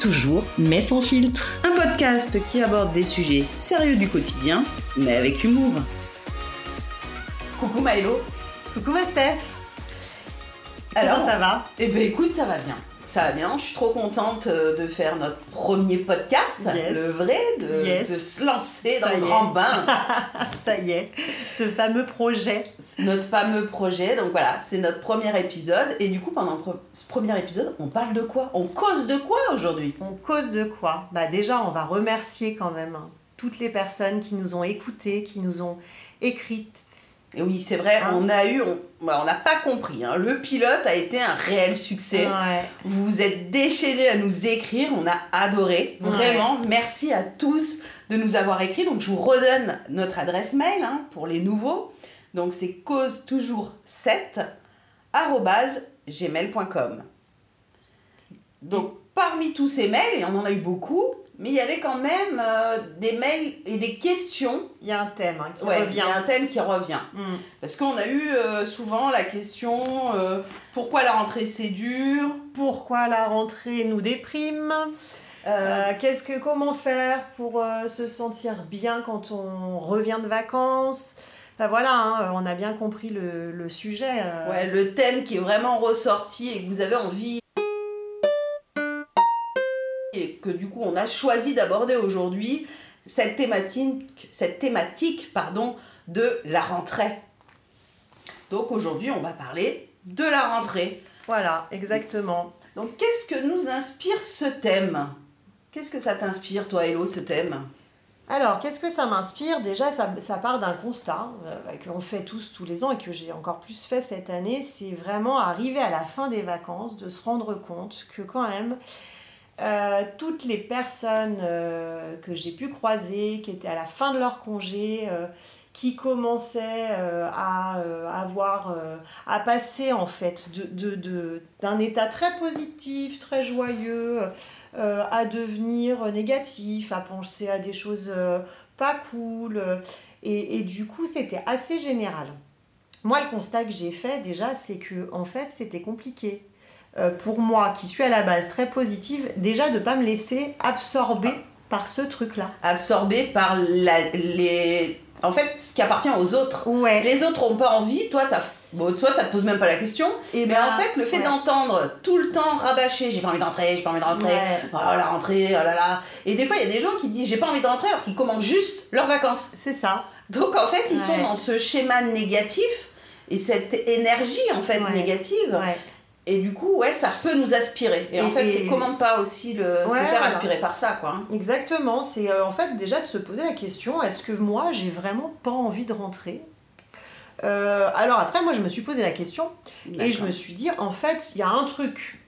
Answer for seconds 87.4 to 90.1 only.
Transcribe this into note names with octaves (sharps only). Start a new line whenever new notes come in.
G#4
D5
D4
A#5
C5